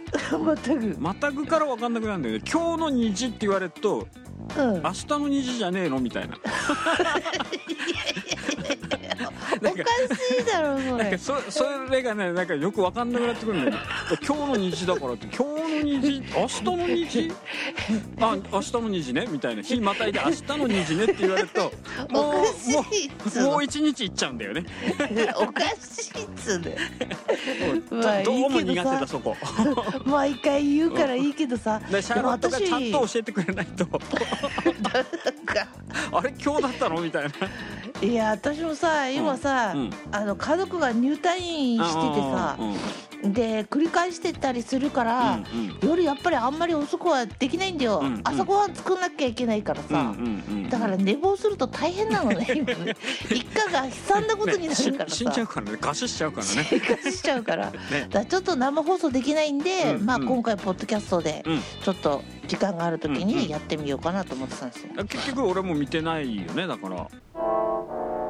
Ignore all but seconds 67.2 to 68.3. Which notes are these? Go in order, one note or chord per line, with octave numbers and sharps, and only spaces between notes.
D#3 F3 A3 C4 E4
D3 D#3 F3 F#3 A#3